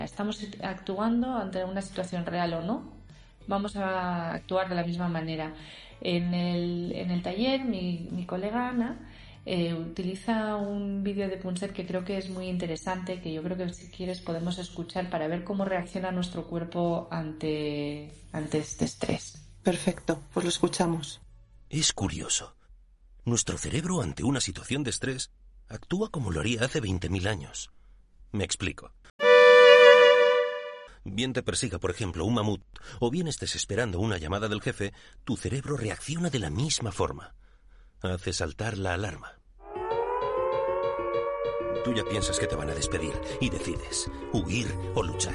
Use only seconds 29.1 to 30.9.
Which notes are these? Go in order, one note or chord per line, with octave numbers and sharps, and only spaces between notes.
B4 D5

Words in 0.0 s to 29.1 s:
Estamos actuando ante una situación real o no, vamos a actuar de la misma manera. En el, en el taller, mi, mi colega Ana eh, utiliza un vídeo de Punset que creo que es muy interesante, que yo creo que si quieres podemos escuchar para ver cómo reacciona nuestro cuerpo ante, ante este estrés. Perfecto, pues lo escuchamos. Es curioso. Nuestro cerebro ante una situación de estrés actúa como lo haría hace 20.000 años. Me explico.